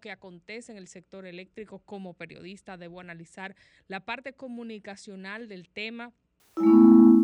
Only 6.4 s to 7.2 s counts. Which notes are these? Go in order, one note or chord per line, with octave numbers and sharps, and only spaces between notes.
G#3 A3 B3 C#4 E4